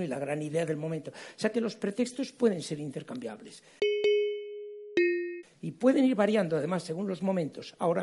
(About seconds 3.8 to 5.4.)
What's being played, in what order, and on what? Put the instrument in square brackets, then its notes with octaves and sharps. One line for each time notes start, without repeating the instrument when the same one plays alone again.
[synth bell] G#4
G#4
F4